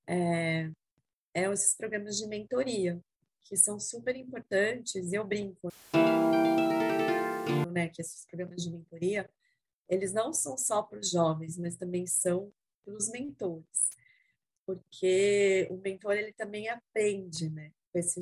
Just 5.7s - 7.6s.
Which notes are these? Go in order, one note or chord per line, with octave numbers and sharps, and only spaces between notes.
E3 G3 A#3 E5
F5
G5
F5
E5
A#4
A4
G4
A4
F4
D3 F3 A#3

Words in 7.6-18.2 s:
né, que esses programas de mentoria, eles não são só para os jovens, mas também são para os mentores, porque o mentor, ele também aprende, né, com esse